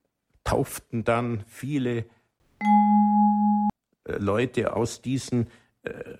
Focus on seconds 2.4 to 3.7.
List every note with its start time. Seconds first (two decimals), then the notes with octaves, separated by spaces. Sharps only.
2.61 G#3 G#5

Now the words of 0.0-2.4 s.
tauften dann viele